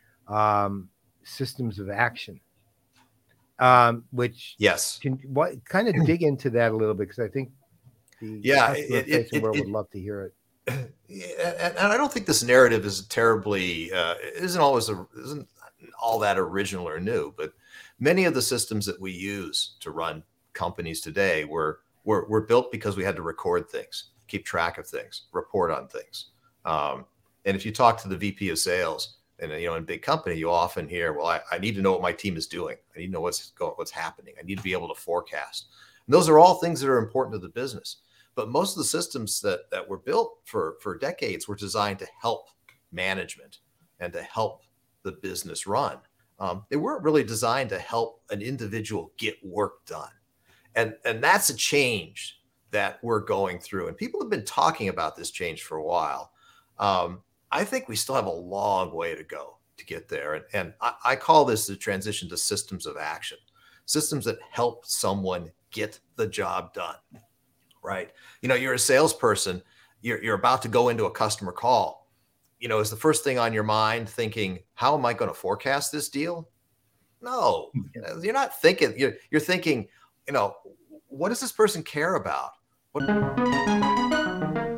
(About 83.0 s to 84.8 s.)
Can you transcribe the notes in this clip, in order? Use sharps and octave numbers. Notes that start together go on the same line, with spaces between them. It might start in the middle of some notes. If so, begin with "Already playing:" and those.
Already playing: C#3 F#6
G#3
C#3
B3
B5
C#3 A#5
G#3 G#5
C#3 B5
B3 B5
D#4 F#6
F#3
D#3
A#3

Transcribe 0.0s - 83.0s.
um, systems of action. Um, which yes, can what kind of dig into that a little bit because I think the yeah, it, it, it, would love to hear it. And, and I don't think this narrative is terribly uh, isn't always a, isn't all that original or new, but many of the systems that we use to run companies today were were, were built because we had to record things, keep track of things, report on things. Um, and if you talk to the VP of sales, and you know in big company you often hear well I, I, need to know what my team is doing. I need to know what's going what's happening. I need to be able to forecast. And those are all things that are important to the business. But most of the systems that that were built for for decades were designed to help management and to help the business run. Um, they weren't really designed to help an individual get work done. And and that's a change that we're going through. And people have been talking about this change for a while. Um, I think we still have a long way to go to get there. And, and I, I, call this the transition to systems of action, systems that help someone get the job done. Right. You know, you're a salesperson, you're, you're about to go into a customer call. You know, is the first thing on your mind thinking, how am I going to forecast this deal? No, hmm. uh, you're not thinking, you're, you're thinking, you know, what does this person care about? What